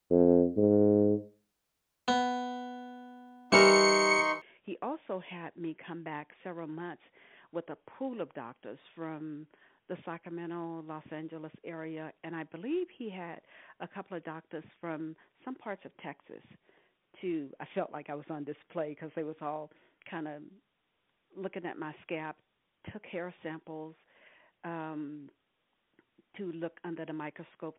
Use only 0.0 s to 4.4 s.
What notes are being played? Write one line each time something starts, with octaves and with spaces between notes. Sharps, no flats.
F2
G#2
B3
E3 G3 D#4 A#4 C6 C#6 C#7